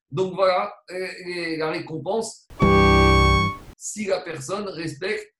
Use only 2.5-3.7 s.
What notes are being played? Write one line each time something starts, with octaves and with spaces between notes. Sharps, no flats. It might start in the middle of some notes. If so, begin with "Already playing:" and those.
C2 G2 E3 D4 G4 C#6